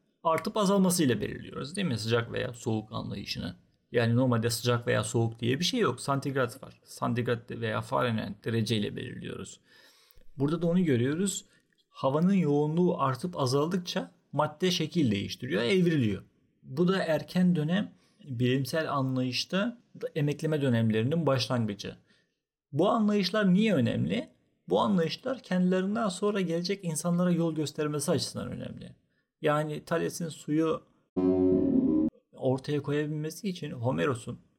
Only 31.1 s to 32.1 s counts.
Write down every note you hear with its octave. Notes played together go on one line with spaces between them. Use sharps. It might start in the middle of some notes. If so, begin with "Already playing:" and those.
F#2
F#2
D#1
C2
D#2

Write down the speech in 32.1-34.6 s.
ortaya koyabilmesi için Homeros'un